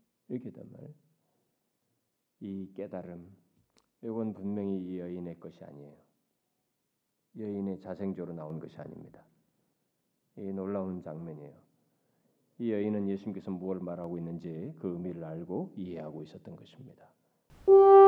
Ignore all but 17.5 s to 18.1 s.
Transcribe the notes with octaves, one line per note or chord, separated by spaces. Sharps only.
G4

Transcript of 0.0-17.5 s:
이렇게 했단 말이에요. 이 깨달음 이건 분명히 이 여인의 것이 아니에요. 여인의 자생적으로 나온 것이 아닙니다. 이 놀라운 장면이에요. 이 여인은 예수님께서 무엇을 말하고 있는지 그 의미를 알고 이해하고 있었던 것입니다.